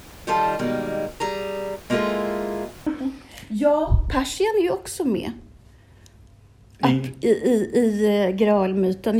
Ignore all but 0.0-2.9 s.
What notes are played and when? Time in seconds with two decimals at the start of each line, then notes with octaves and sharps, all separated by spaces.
0.27 D#3 G3 F4 A4 A5
0.59 B2 D#3 G3 G#3 A#3
1.20 G3 G#4 A#5
1.90 G#3 A#3 E4 F4 G#4 A4